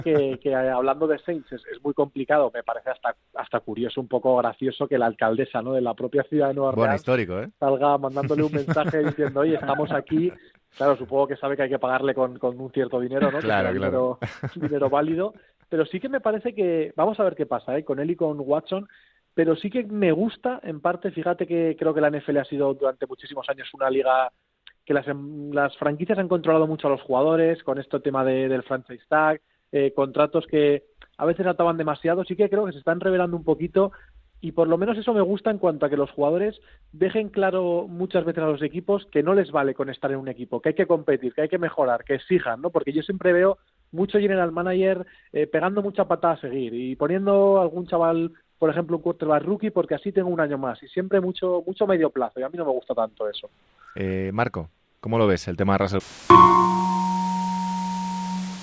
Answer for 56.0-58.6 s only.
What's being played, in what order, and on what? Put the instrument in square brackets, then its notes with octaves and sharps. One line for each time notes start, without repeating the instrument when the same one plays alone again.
[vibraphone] F#3 A#5 [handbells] F4 C6 C#6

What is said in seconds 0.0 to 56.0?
que, que hablando de Saints es, muy complicado. Me parece hasta, hasta curioso, un poco gracioso que la alcaldesa ¿no? de la propia ciudad de Nueva York ¿eh? salga mandándole un mensaje diciendo, oye, estamos aquí. Claro, supongo que sabe que hay que pagarle con, con un cierto dinero, ¿no? Claro, claro. Dinero, dinero, válido. Pero sí que me parece que, vamos a ver qué pasa, ¿eh? Con él y con Watson. Pero sí que me gusta, en parte, fíjate que creo que la NFL ha sido durante muchísimos años una liga que las, las franquicias han controlado mucho a los jugadores con este tema de, del franchise tag, eh, contratos que a veces ataban demasiado, sí que creo que se están revelando un poquito y por lo menos eso me gusta en cuanto a que los jugadores dejen claro muchas veces a los equipos que no les vale con estar en un equipo, que hay que competir, que hay que mejorar, que exijan, ¿no? Porque yo siempre veo mucho general manager eh, pegando mucha patada a seguir y poniendo algún chaval, por ejemplo, un quarterback rookie porque así tengo un año más y siempre mucho mucho medio plazo y a mí no me gusta tanto eso. Eh, Marco, ¿cómo lo ves el tema de Russell